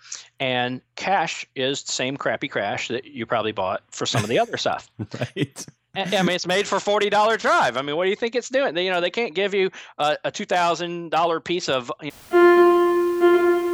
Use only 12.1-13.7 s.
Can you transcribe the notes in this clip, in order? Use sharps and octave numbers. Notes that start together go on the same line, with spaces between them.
F4
F4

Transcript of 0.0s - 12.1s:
and Cache is the same crappy cache that you probably bought for some of the other stuff. right. I mean, it's made for forty dollar drive. I mean, what do you think it's doing? They, you know, they can't give you a, a two thousand dollar piece of you